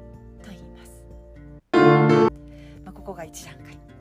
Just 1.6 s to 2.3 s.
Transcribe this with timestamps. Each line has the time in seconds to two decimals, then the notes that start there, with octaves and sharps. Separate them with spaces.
1.74 D3 A3 F4
2.09 A#2 A3 A4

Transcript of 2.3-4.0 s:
まあ、ここが1段階。